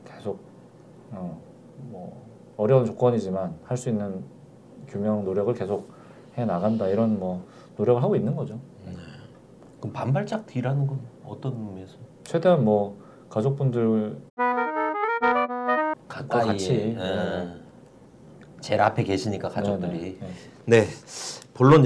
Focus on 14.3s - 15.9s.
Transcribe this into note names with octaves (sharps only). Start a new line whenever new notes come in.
B3 B4
A#4
D#4
A4
G#4
A4
A#4
B3 A#4
D5
B3
D#5
D#4